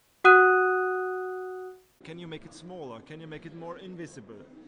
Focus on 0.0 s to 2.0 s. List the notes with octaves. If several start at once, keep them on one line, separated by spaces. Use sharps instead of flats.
F#4 F#5 D#6 F#6 D#7